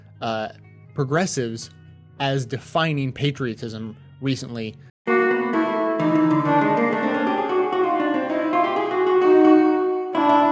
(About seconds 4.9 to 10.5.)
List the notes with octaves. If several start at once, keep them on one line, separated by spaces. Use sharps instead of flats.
A#3 F#4
B3
A3 E4
E3 D#4
E3
D3
D#3 D4
G#3
A#3
A3 D4
C4
C#4
G4
G#4
F#4
F#4
D#4 F4
D4
C4
D#4 E4
F4
G4
G#4
F#4
F#4
D#4 F#4
F#4
D4 E4
E4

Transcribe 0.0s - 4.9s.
uh, progressives as defining patriotism recently